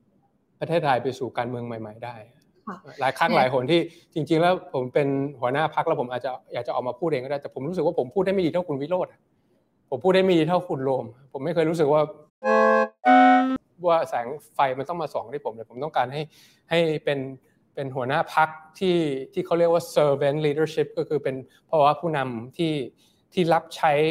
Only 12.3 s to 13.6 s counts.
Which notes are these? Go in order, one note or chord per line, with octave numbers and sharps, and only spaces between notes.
A3 C5 G#5
C4 D#5 F#5